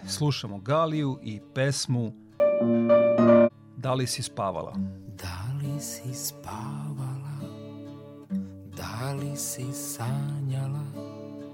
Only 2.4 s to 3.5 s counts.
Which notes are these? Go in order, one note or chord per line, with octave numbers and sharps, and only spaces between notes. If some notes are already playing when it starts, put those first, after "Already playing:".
Already playing: D5
A#2
D5
A#2 D#5
D5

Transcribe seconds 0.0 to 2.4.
Slušamo Galiju i pesmu